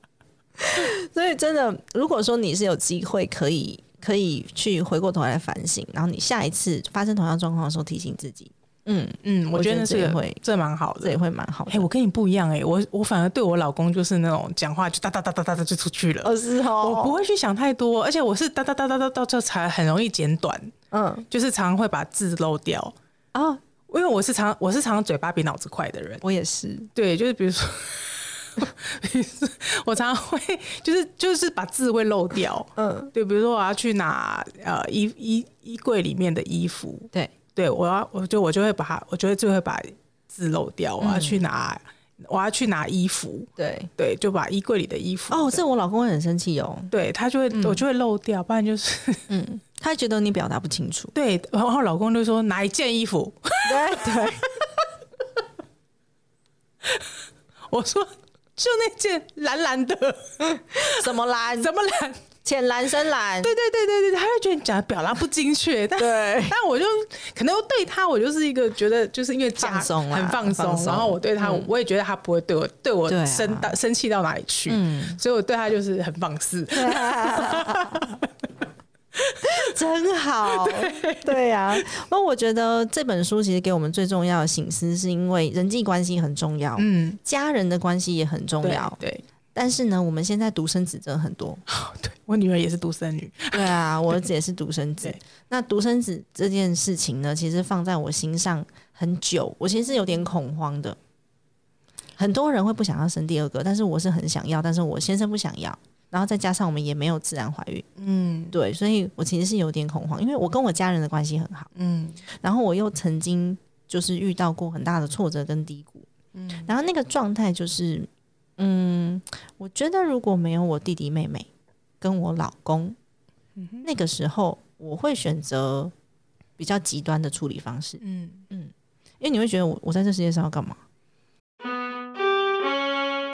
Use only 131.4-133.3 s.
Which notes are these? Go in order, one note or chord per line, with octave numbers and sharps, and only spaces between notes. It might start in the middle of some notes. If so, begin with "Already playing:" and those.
B3
G4
C#4